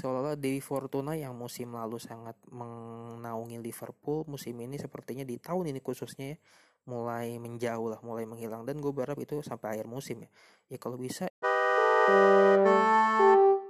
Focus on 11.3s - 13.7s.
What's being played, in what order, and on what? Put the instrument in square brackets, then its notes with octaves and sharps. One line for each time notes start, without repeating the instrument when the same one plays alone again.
[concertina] G4 B4 D#5
[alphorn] A4
G3
[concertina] A3 A4
[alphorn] G4